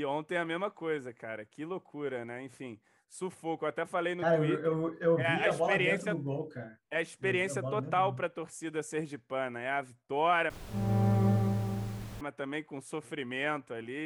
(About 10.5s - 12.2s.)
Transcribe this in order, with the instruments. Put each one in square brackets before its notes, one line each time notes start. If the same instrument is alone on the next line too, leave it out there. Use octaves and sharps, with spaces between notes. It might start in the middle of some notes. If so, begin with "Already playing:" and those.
[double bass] A2 G3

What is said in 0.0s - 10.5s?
ontem a mesma coisa, cara. Que loucura, né? Enfim, sufoco. Eu até falei no cara, Twitter. Eu, eu, eu vi é a, a experiência do gol, cara. É a experiência a total para a torcida sergipana. É a vitória,